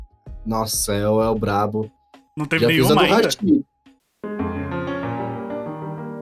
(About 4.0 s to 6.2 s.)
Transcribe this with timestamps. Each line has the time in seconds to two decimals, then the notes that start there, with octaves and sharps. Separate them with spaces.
4.24 G#3
4.39 F2
4.55 C#3
4.71 F3
4.87 C#4
5.03 A#2
5.19 G3
5.35 A#3
5.50 D4
5.66 D#3
5.82 G3
5.98 A#3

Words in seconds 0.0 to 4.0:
Nossa, é, o- é o brabo. Não teve Já nenhuma ainda? Rashid.